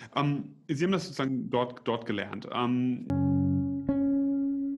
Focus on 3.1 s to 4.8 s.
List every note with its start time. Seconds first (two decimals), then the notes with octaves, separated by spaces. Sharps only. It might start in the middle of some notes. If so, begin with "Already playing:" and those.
Already playing: F#2 C#3 C#4
3.89 C#4